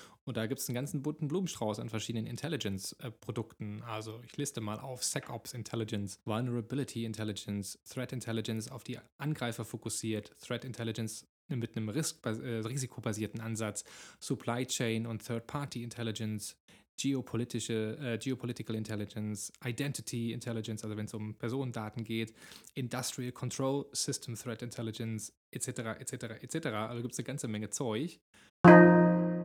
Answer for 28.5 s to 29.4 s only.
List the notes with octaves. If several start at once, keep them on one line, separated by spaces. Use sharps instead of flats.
F3 D#4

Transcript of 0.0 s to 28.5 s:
Und da gibt es einen ganzen bunten Blumenstrauß an verschiedenen Intelligence-Produkten. Also ich liste mal auf SecOps Intelligence, Vulnerability Intelligence, Threat Intelligence auf die Angreifer fokussiert, Threat Intelligence mit einem äh, risikobasierten Ansatz, Supply Chain und Third-Party Intelligence, geopolitische, äh, Geopolitical Intelligence, Identity Intelligence, also wenn es um Personendaten geht, Industrial Control System Threat Intelligence, etc., etc., etc. Also gibt es eine ganze Menge Zeug.